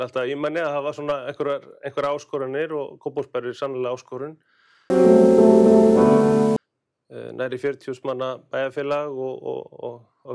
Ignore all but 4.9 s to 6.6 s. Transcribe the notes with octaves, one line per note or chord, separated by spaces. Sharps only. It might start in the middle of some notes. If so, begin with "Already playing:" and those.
Already playing: F#3 C4 G4
A3
G3
A3
G3
A3
D3 A3 B3 D4